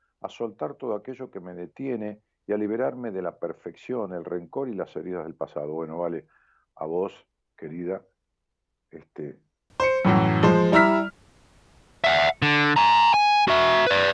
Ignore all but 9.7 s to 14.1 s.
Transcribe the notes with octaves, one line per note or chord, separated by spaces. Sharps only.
C5 C#7
F#2 A2 E3 F#3
F3 G#3 C5
G3 E4 A#5 E6 F6 B6
E5 F#5
D3
G#5 A#5
G#5
F#4 E5
B4 D5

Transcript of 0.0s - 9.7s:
a soltar todo aquello que me detiene y a liberarme de la perfección, el rencor y las heridas del pasado. Bueno, vale, a vos, querida, este,